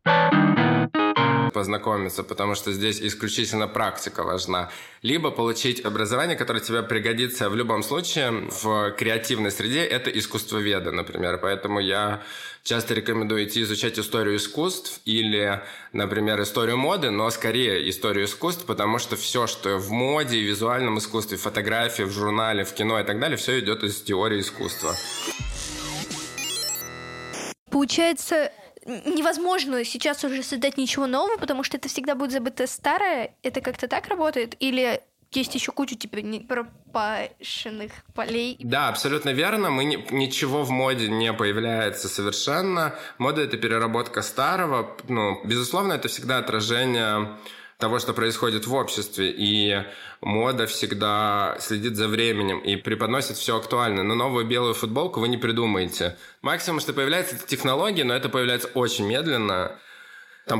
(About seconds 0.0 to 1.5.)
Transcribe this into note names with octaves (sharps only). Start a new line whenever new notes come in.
E3 B4 C#5 D5 A5
D#3 G3 D4 D#4
A#2 D#3 A#3 B3 E4
D#4 G#4
A#2 C#3 A#4 C6